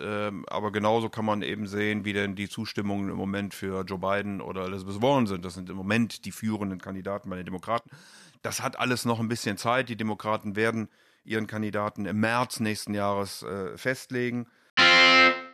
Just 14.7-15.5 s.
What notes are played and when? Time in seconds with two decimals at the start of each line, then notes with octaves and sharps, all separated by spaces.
14.79 C4 F4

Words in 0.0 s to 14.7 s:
Ähm, aber genauso kann man eben sehen, wie denn die Zustimmungen im Moment für Joe Biden oder Elizabeth Warren sind. Das sind im Moment die führenden Kandidaten bei den Demokraten. Das hat alles noch ein bisschen Zeit. Die Demokraten werden ihren Kandidaten im März nächsten Jahres äh, festlegen.